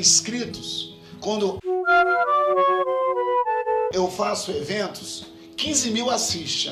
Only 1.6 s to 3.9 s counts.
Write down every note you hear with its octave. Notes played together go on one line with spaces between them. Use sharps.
F#4
F#4 F5 F6
B4 F5 F6
F#4 D5 D6
F#4
C#5 C#6
F#4
F#4 C5 C6
F#4
B4 B5
B4
A4 B4 A5
A4 B4 A5